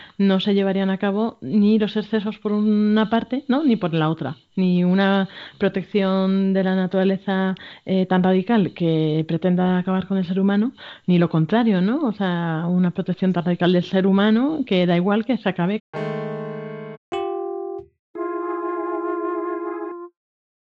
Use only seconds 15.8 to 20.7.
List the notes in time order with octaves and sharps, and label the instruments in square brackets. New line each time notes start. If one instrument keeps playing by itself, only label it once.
[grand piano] D#3 G#3 A3
[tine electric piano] F4 G4
[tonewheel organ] E4 G#4 [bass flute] F4